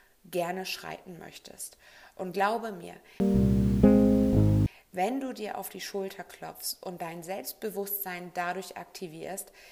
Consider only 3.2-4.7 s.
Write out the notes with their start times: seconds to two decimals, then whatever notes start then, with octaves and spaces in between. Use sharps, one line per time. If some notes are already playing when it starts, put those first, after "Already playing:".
Already playing: G3 A#3
3.34 C2 A#2
3.83 G#3 C4
4.33 G#1 G#2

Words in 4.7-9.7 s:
wenn du dir auf die Schulter klopfst und dein Selbstbewusstsein dadurch aktivierst,